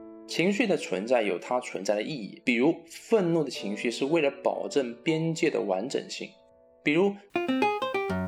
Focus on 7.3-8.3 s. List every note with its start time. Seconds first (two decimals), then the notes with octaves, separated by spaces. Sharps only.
7.36 F4
7.48 C4
7.62 G#4
7.82 C5
7.94 G4
8.10 F#2